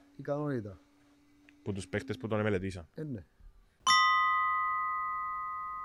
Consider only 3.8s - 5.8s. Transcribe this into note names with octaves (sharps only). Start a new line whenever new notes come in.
C6 D#6 B6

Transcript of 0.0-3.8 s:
ικανότητα. που τους παίχτες που τον μελετήσαν. Ε, ναι.